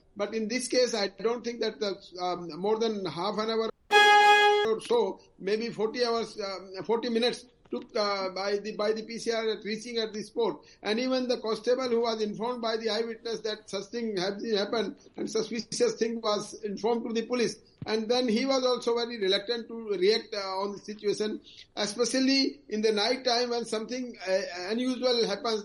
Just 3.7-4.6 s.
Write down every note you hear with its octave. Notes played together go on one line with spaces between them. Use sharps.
G#4 G#5
G#5